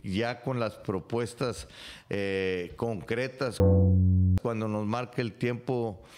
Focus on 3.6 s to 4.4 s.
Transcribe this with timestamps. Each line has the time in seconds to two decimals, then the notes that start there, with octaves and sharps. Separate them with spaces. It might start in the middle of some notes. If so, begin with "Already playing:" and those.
Already playing: F#2 B3 D4 F4 B4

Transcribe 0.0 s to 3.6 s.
ya con las propuestas eh, concretas,